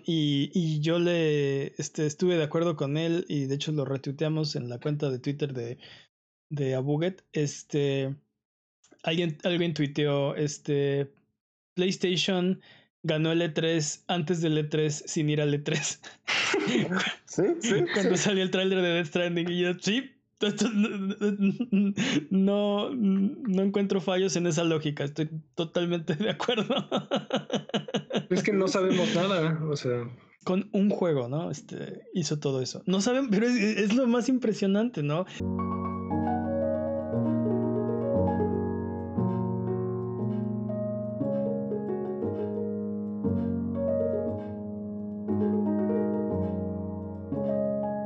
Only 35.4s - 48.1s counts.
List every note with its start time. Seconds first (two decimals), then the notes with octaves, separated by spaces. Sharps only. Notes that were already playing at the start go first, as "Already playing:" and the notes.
Already playing: F#2 F#3 A#3
35.59 C#6
35.71 C#6
35.85 C#6
36.10 F#2 D#3 A#3 G#5
36.27 F#5
36.44 C#5
36.61 D#5
36.74 C#5
36.87 D#5
36.99 C#5
37.12 A#2 A#3 A#4
37.25 D#4
37.45 G#4
37.50 F#4
37.62 D#4
37.76 G#4
37.88 A#4
38.01 C#5
38.14 F#2 D#3 A#3
38.27 G#5
38.40 G#4
38.52 F#4
39.16 A#2 F#3 A#3
39.67 F#4
40.18 A#2 G#3
40.69 D#5
41.20 C#3 G#3 C#5
41.45 A#4
41.71 G#4
41.88 F#4
42.05 F#4
42.22 G#2 G#3 A#4
42.39 G#4
42.56 A#4
43.24 F#2 C#3 A#3
43.75 C#5
43.88 D#5
44.00 A#4
44.13 G#4
44.26 G#2 G#3
45.28 G#2 G#3 F#4
45.41 G#4
45.53 G#4
45.66 D#4
45.79 F#4
45.89 A#4
45.96 G#4
46.13 A#4
46.30 F#2 D#3 G#3
47.32 C#3 G#3 C#5
47.48 D#5
47.83 G#5